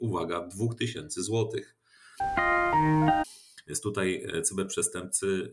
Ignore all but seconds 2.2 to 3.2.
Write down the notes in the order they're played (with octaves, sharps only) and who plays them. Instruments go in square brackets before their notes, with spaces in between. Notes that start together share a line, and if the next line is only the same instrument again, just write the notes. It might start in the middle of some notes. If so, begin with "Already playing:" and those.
Already playing: [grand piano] G5
[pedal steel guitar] F4 D#5
[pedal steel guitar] D#3 [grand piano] A#5
[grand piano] F5
[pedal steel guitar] D#4 [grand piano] G5